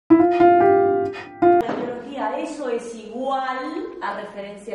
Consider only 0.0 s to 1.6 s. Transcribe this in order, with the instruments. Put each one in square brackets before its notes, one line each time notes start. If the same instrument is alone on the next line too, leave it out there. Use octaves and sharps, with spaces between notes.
[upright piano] E4
F4
F4
G4
F4